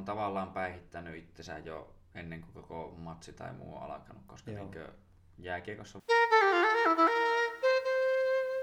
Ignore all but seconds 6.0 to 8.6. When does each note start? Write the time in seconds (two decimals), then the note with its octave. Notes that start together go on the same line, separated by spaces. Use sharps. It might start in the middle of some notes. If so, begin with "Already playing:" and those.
6.08 A#4
6.30 A4
6.41 G4
6.52 F4
6.63 A4
6.74 A#4
6.85 E4
6.96 E4
7.07 A#4
7.62 C5
7.84 C5